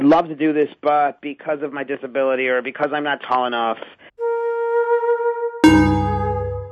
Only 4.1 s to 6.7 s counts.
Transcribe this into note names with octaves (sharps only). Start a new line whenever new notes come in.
A#4
C#2 G2 D#4 G#4 B4